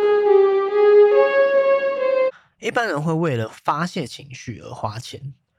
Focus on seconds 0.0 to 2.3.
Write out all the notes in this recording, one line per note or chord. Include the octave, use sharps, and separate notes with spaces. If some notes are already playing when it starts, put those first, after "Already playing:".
Already playing: G#4
G4
G#4
C#5
C#5
C5